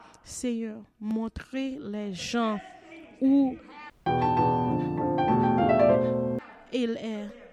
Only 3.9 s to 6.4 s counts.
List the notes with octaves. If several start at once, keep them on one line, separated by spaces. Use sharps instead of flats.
E2 B2 B3 G5
A5
E2 B2 B3 A5
F2 D3 F3
F2 D3 F3 A5
G5
E2 B2 A3 A5
G5
E2 B2 A3 F5
E5
D5
B2 A3 C5